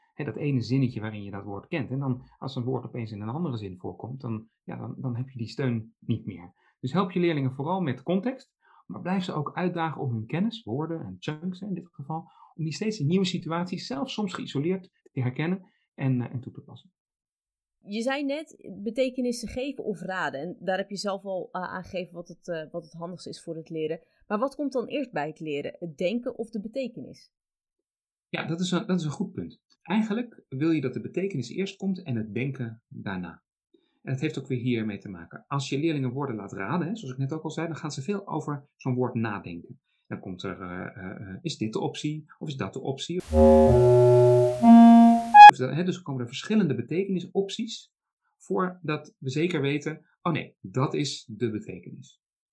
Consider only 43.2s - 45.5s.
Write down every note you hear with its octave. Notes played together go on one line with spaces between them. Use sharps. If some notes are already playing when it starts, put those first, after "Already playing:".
D#2
B2
A#3
G#5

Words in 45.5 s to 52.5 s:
Of dat, hè, dus komen er verschillende betekenisopties voordat we zeker weten, oh nee, dat is de betekenis.